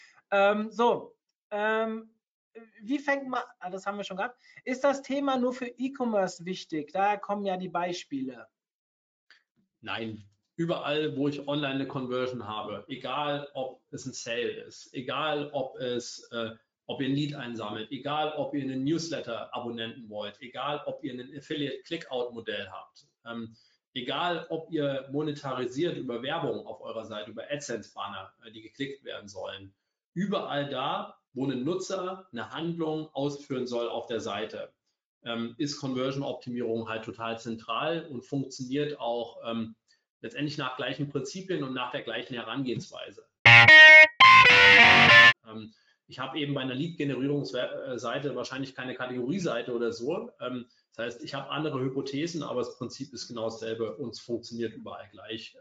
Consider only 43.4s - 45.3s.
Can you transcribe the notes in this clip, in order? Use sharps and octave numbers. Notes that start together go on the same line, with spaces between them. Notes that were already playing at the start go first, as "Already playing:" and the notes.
A#2
D#4
B4 C6
B4 F5
F#3 A#3
F4 D5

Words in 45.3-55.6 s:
Ähm, ich habe eben bei einer Lead-Generierungsseite wahrscheinlich keine Kategorieseite oder so. Ähm, das heißt, ich habe andere Hypothesen, aber das Prinzip ist genau dasselbe und es funktioniert überall gleich.